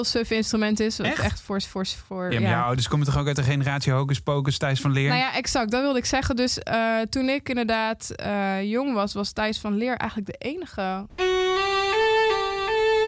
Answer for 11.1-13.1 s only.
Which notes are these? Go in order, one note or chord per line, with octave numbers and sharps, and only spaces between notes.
F#4
G4
A4
G4
A4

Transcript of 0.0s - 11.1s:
suf instrument is. Echt? Echt voor, voor, voor Ja, maar jouw ouders komen toch ook uit de generatie Hocus Pocus, Thijs van Leer? Nou ja, exact. Dat wilde ik zeggen. Dus eh, toen ik inderdaad jong was, was Thijs van Leer eigenlijk de enige.